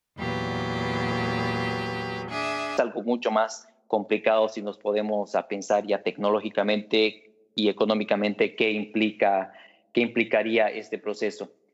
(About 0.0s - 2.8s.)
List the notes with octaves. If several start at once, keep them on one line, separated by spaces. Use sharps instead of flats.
E2 A#2 F#3 G4 B4
D4 G#4 E5